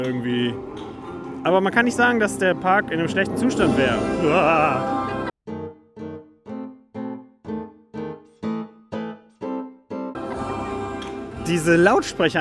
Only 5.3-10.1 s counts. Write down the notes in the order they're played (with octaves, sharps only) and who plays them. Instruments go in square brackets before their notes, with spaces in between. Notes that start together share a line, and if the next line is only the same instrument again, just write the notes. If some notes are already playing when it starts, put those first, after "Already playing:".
[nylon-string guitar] F#2 D#3 A3
F#2 D#3 A3
B2 A3 C4
B2 A3 C4
E2 D#3 A3
E2 D#3 A3
E3 A3 E4 B4 D#5
E3 A3 E4 B4 D#5
G3 C4 E4 A4 C5
G3 C4 E4 A4 C5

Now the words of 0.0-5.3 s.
irgendwie. Aber man kann nicht sagen, dass der Park in einem schlechten Zustand wäre.